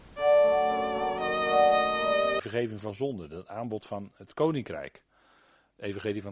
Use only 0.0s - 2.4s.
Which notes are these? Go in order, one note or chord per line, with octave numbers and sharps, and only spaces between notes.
D3 D5
F#3 A3
F#2
F#3 A#3
D#3 D#5
A3 D4 F#4
D#3 D#5
G3 A#3
C3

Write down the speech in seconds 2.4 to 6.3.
vergeving van zonde. Dat aanbod van het koninkrijk evangelie van